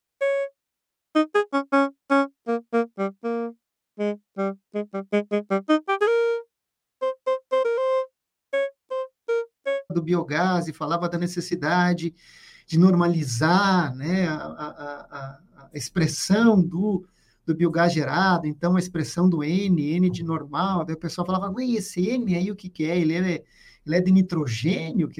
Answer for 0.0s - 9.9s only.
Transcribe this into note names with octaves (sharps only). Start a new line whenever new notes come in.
C#5
D#4
G#4
C#4
C#4
C#4
A#3
A#3
G3
A#3
G#3
G3
G#3
G3
G#3
G#3
G3
D#4
G4
G#4
A#4
C5
C5
C5
A#4
C5
C#5
C5
A#4
C#5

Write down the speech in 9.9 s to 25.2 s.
do biogás e falava da necessidade de normalizar né, a, a, a expressão do, do biogás gerado, então a expressão do N, N de normal, daí o pessoal falava, Ué, esse N aí o que, que é? Ele é, ele é de nitrogênio que